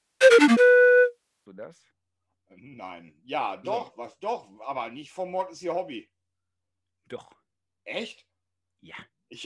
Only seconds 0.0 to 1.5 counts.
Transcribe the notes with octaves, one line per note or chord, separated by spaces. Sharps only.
C5
A#4
D4
A#3
B4